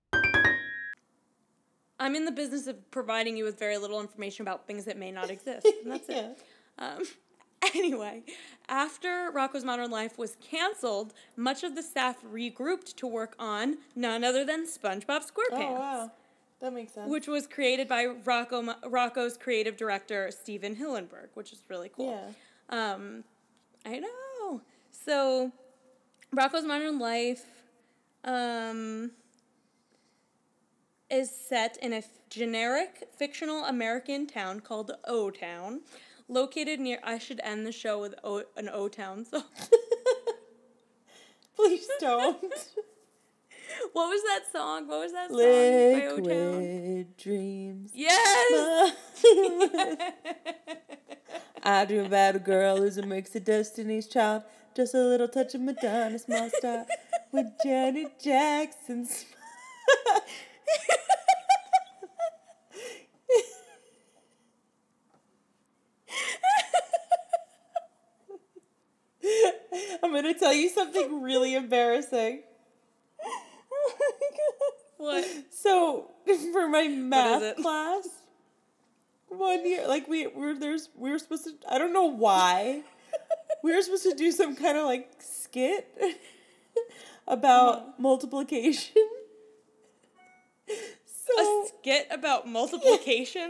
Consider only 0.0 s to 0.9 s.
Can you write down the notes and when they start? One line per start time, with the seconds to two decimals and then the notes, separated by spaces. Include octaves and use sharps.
0.13 G6
0.24 D7
0.34 G#6
0.45 A#6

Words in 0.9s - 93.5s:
I'm in the business of providing you with very little information about things that may not exist. And that's Yeah. it. Um, anyway, after Rocko's Modern Life was canceled, much of the staff regrouped to work on none other than SpongeBob SquarePants. Oh wow, that makes sense. Which was created by Rocko Rocko's creative director Stephen Hillenburg, which is really cool. yeah. Um, I know. So, Rocko's Modern Life um, is set in a f- generic fictional American town called O Town, located near. I should end the show with o, an O Town song. Please don't. what was that song? What was that song O Town? Liquid dreams. Yes. I dream about a girl who's a mix of Destiny's Child, just a little touch of Madonna, small star, with Janet Jackson's. I'm gonna tell you something really embarrassing. What? So for my math class, one year, like we were there's we were supposed to I don't know why we were supposed to do some kind of like skit about Uh-huh. multiplication. So A skit about multiplication.